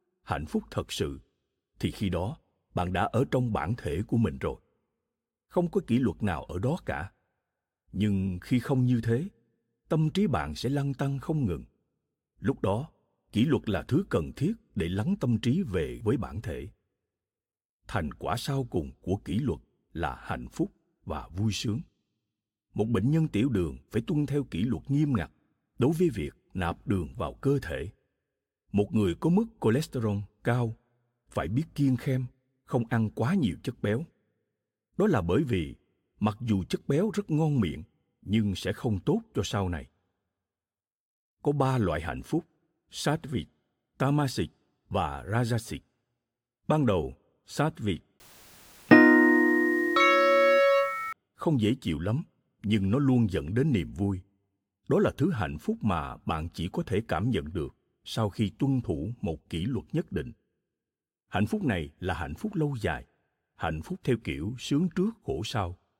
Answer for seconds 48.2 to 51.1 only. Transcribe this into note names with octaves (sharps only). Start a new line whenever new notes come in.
B3 D#4 F4 A#6
C#5 E6 C#7